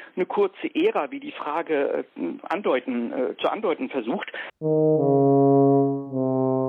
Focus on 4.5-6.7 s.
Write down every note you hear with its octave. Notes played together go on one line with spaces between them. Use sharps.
D#3
C#3
C3